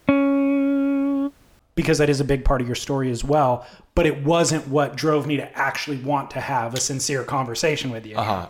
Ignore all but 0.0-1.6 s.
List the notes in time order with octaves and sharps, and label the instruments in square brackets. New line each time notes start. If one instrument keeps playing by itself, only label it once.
[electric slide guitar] C#4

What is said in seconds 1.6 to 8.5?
because that is a big part of your story as well but it wasn't what drove me to actually want to have a sincere conversation with you uh-huh.